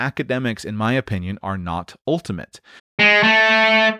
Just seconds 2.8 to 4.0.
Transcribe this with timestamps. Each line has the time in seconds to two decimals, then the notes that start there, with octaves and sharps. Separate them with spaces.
2.99 G#3
3.23 A3